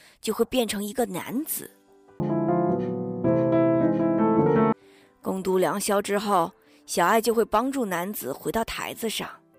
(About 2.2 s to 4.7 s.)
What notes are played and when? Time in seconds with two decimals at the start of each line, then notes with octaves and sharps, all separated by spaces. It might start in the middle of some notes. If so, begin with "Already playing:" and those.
Already playing: D3 F3 G#3
2.29 E4
2.48 F3 F4
2.67 A#2 F#3 B3
3.24 C3 E3 A3 C4 E4
3.52 E4
3.80 E3 G#3 C4 D#4
3.99 E4
4.18 A3 A4
4.37 D3 F3 A#3 C#4 A4
4.46 A#4
4.55 A3 A4